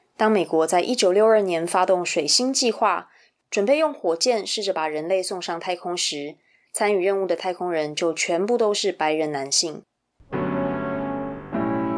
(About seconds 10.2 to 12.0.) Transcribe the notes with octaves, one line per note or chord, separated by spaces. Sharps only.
G1 F#2 D3 F#3 A3 B3 C#4
B1 A2 G3 C#4 E4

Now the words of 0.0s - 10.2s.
当美国在一九六二年发动水星计划，准备用火箭试着把人类送上太空时，参与任务的太空人就全部都是白人男性。